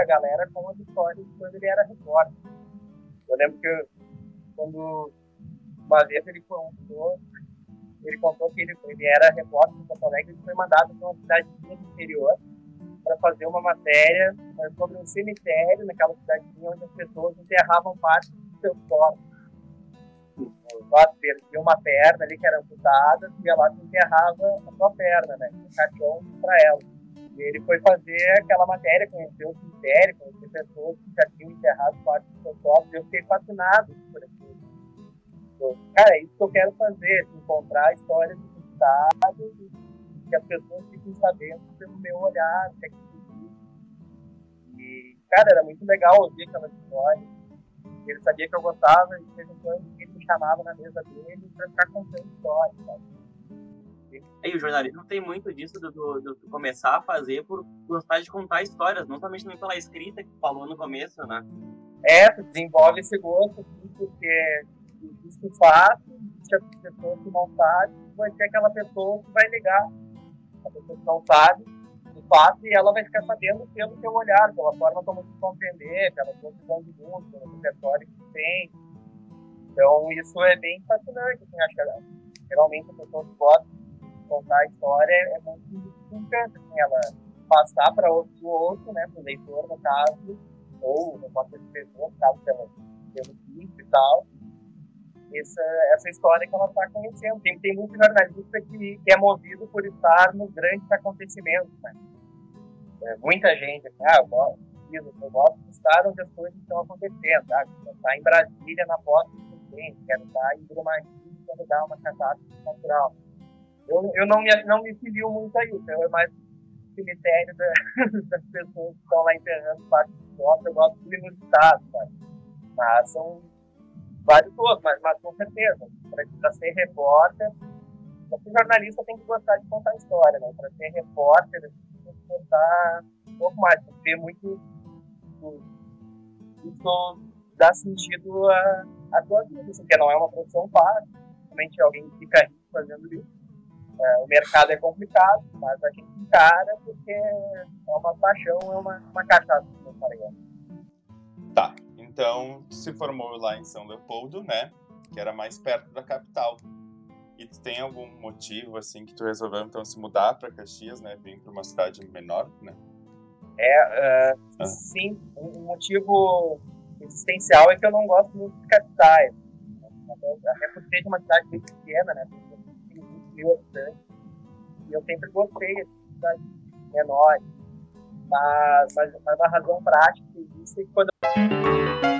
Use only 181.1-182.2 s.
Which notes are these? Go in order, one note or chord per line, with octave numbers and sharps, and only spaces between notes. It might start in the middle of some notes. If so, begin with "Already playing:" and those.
C5 E5 G#5
G#3 A3
D3 G4 A4
D#2 D3 C#6
B4
C#4 F5